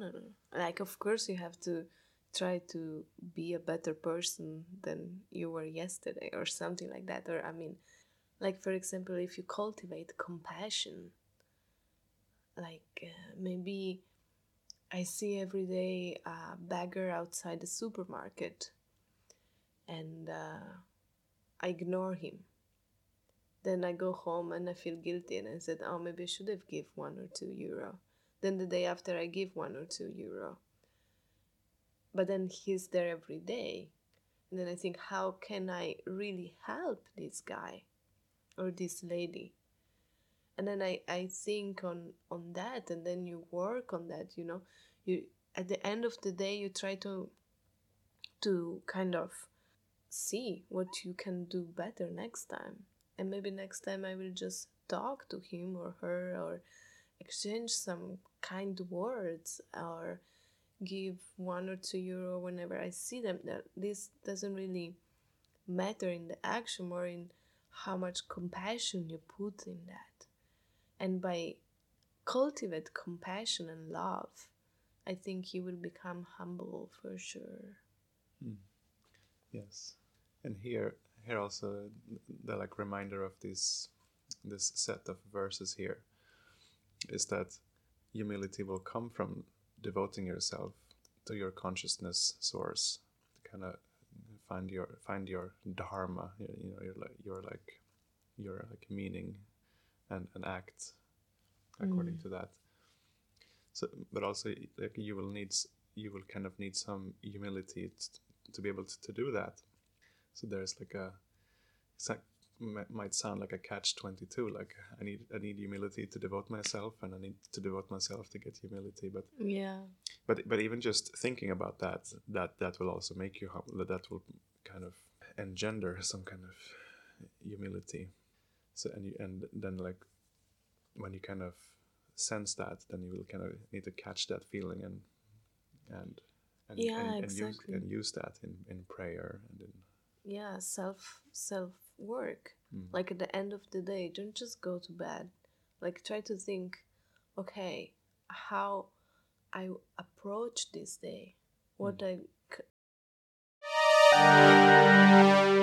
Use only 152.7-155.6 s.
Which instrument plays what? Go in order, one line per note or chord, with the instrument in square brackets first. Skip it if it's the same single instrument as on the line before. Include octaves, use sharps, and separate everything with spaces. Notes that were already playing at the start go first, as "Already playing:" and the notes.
[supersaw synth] D5 D#5 A#5
[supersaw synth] D3 G3 A#4 [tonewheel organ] F#5 G5 A#5
[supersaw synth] G3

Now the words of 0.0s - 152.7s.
no no. Like of course you have to try to be a better person than you were yesterday or something like that. Or i mean like for example if you cultivate compassion like uh, maybe i see every day a beggar outside the supermarket and uh, I ignore him. Then I go home and I feel guilty and I said, oh, maybe I should have give one or two euro. Then the day after I give one or two euro. But then he's there every day. And then I think, how can I really help this guy or this lady? And then I, I think on, on that and then you work on that, you know. You at the end of the day you try to to kind of see what you can do better next time. And maybe next time I will just talk to him or her or exchange some kind words or give one or two euro whenever I see them. That this doesn't really matter in the action or in how much compassion you put in that. And by cultivate compassion and love, I think you will become humble for sure. Mm. Yes and here here also the like reminder of this this set of verses here is that humility will come from devoting yourself to your consciousness source to kind of find your find your dharma you know your like your like your like meaning and an act according mm. to that. So but also like you will need you will kind of need some humility to, to be able to, to do that. So there's like a might sound like a catch 22 like i need i need humility to devote myself and i need to devote myself to get humility but yeah. but but even just thinking about that that that will also make you humble that will kind of engender some kind of humility so and you and then like when you kind of sense that then you will kind of need to catch that feeling and and and, yeah, and, and exactly. use and use that in in prayer and in yeah self self work Mm. like at the end of the day don't just go to bed like try to think okay how i approach this day what i c-